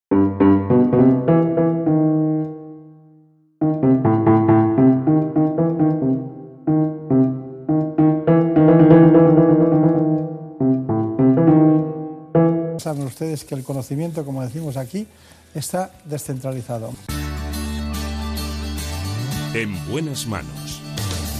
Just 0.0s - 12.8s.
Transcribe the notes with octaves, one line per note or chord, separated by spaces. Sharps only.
G2
G2
B2
B2
C3
E3
E3
D#3
D#3
C3
A2
A2
A2
C3
D#3
D#3
E3
D#3
C3
D#3
C3
D#3
D#3
E3
D#3
E3
D#3
E3
D#3
E3
D#3
E3
D#3
E3
D#3
E3
D#3
C3
A2
C3
E3
D#3
E3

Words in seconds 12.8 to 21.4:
saben ustedes que el conocimiento, como decimos aquí, está descentralizado. En buenas manos.